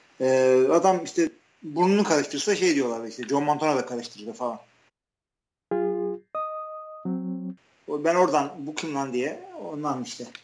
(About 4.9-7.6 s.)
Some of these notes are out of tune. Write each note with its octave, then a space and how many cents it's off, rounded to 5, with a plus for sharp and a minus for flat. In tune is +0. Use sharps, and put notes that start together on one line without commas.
F#3 +20 F4 +0 G#4 -35
D#5 +0 D#6 +0
F#3 -10 C4 +0